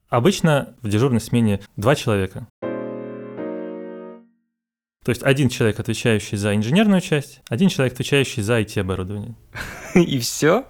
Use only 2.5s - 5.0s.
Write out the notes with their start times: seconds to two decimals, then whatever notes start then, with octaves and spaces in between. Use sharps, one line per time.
2.62 B2 G#3 C#4 E4 C5 D5
3.37 F#3 A#3 D#4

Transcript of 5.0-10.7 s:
То есть один человек, отвечающий за инженерную часть, один человек, отвечающий за IT-оборудование. И все?